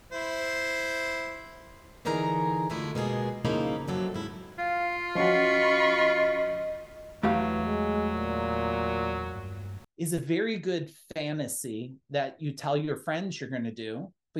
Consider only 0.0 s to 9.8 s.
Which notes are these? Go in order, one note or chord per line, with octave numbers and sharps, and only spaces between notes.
E4 C5
D3 E3 D#4 G#4 A#4 A#5
F#2 D3 G#3 A3 E4 F4
B2 G#3 A#3 G#4
C#3 F3 A#3 D#4 E4
F#2 C3 F#3 A4
G#2 E4
F4 F5
F3 C#4 F#4 D#5 B5 C#6
E2 E3 F#3 A3 G4 F5
G#3
A#2
G2